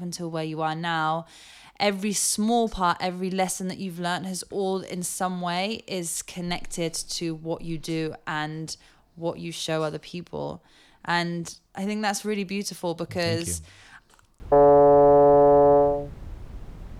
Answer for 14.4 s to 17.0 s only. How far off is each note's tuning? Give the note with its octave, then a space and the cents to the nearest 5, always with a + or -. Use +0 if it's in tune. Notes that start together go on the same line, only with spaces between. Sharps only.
D3 -45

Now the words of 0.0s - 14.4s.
until where you are now, every small part, every lesson that you've learned has all in some way is connected to what you do and what you show other people. And I think that's really beautiful because